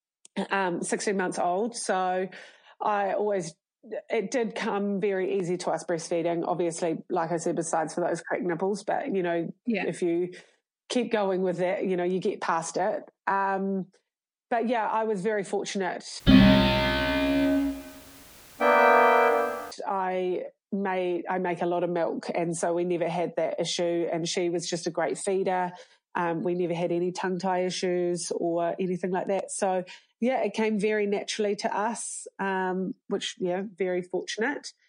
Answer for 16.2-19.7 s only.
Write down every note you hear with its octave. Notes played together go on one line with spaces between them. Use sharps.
B1 G3 C4 C#4 D#5
A#3 B3 D4 E5 G5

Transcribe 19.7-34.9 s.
I made, I make a lot of milk. And so we never had that issue. And she was just a great feeder. Um, we never had any tongue tie issues or anything like that. So yeah, it came very naturally to us, um, which, yeah, very fortunate.